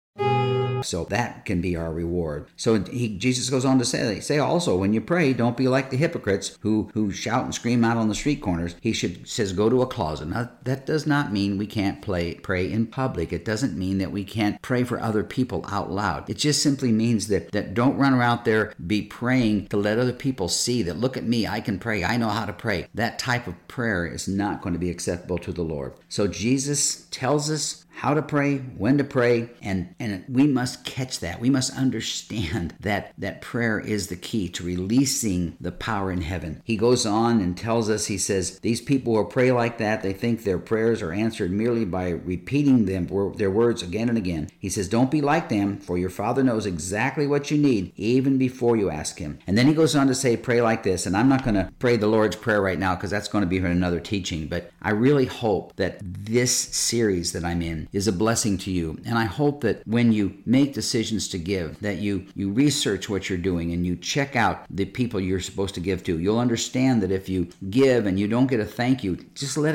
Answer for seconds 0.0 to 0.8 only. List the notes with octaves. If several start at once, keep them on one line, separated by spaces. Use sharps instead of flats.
G#2 B2 G4 G#4